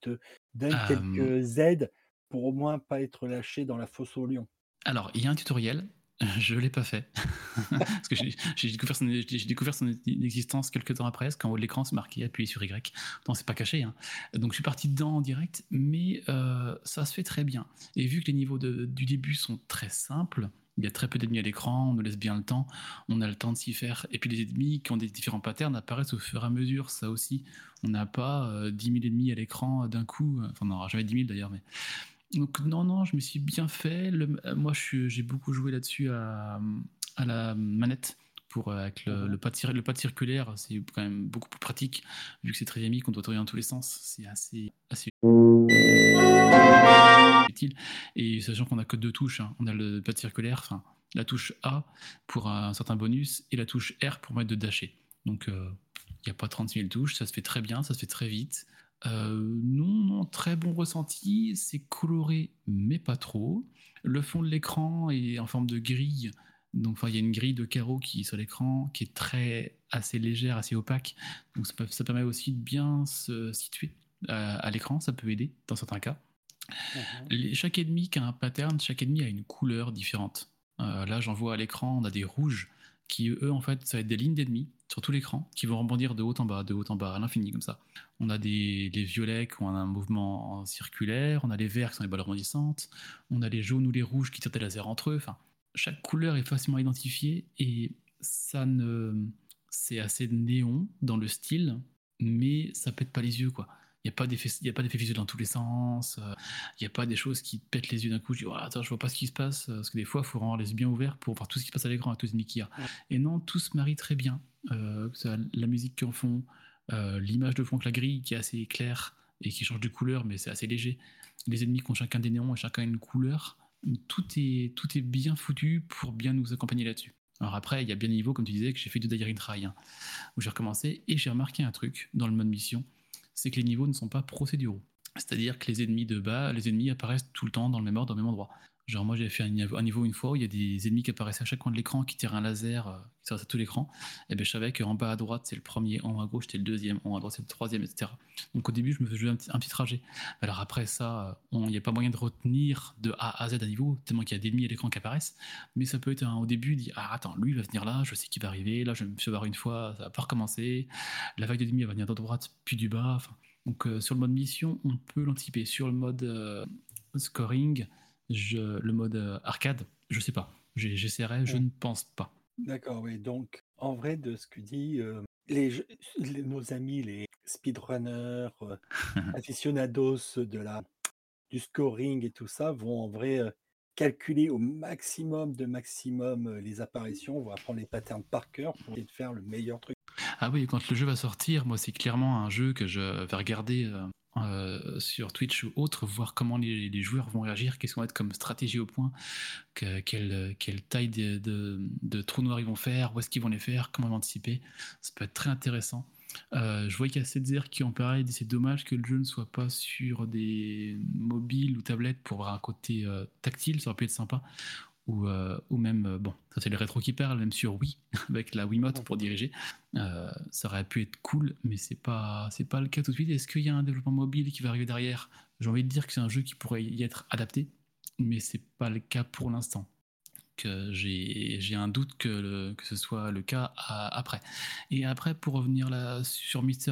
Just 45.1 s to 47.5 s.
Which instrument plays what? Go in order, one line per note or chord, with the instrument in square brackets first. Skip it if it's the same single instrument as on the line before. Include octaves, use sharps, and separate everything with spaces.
[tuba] A#2
[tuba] A1 [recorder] B6
[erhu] F#4
[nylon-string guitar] B2 C4 F5 [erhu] C5
[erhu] A#4 [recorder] D6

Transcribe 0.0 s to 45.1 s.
te donne Euh, quelques aides pour au moins pas être lâché dans la fosse au lion. Alors, il y a un tutoriel, je l'ai pas fait. Parce que j'ai découvert, son, j'ai découvert son existence quelques temps après, parce qu'en haut de l'écran, c'est marqué appuyez sur Y. Non, c'est pas caché. hein. Donc, je suis parti dedans en direct, mais euh, ça se fait très bien. Et vu que les niveaux de- du début sont très simples, il y a très peu d'ennemis à l'écran, on nous laisse bien le temps, on a le temps de s'y faire. Et puis les ennemis qui ont des différents patterns apparaissent au fur et à mesure, ça aussi. On n'a pas euh, 10 000 ennemis à l'écran d'un coup, enfin non, jamais 10 000 d'ailleurs, mais donc non, non, je me suis bien fait. Le- euh, moi, j'ai beaucoup joué là-dessus à, la manette. Pour, euh, avec le, le, cir- le pad circulaire, c'est quand même beaucoup plus pratique, vu que c'est très dynamique, on doit tourner dans tous les sens, c'est assez, assez